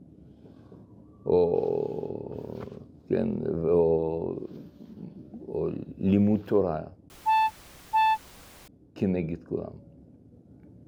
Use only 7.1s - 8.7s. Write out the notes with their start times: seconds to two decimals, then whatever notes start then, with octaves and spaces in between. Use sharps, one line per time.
7.26 A5
7.93 A5